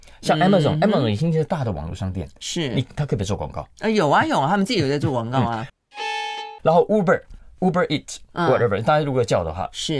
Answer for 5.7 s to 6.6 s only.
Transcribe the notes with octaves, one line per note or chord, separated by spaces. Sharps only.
A4 G#5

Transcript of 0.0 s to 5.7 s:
像 Amazon，Amazon 已经是大的网络商店，是。你他可以做广告。啊，有啊有啊，他们自己有在做广告啊。